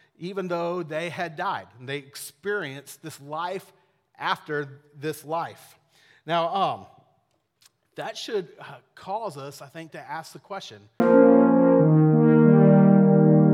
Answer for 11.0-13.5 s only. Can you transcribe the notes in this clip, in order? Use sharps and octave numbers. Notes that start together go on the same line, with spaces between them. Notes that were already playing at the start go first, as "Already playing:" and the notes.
Already playing: F3 A#3
C#4
A#3
D#3
A#3
G3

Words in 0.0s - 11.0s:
even though they had died. And they experienced this life after this life. Now, um, that should uh, cause us, I think, to ask the question,